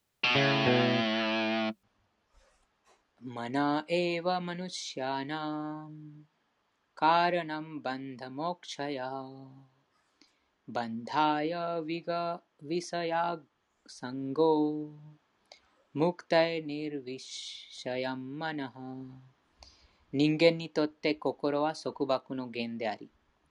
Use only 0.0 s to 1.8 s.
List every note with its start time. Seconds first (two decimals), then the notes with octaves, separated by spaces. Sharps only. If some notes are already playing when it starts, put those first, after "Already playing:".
0.24 B2
0.35 A2 C#3
0.66 B2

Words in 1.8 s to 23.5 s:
マナエヴァマヌシャナムカラナムバンダモクシャヤバンダヤヴィガヴィサヤサンゴムクタイニルヴィシャヤンマナハ人間にとって心は束縛の源であり、